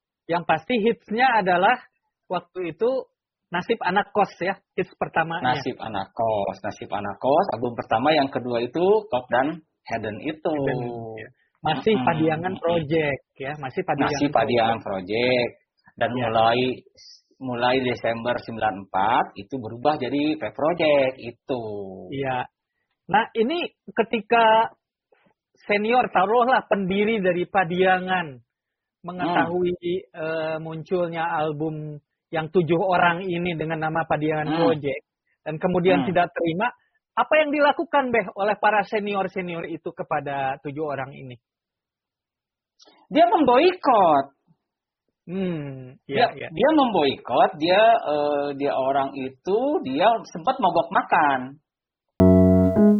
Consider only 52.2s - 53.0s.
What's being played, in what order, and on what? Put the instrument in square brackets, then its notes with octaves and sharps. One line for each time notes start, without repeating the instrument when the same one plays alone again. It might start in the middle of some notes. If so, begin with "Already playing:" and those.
Already playing: [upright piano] F#2 F#3 [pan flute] E5
[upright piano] G#3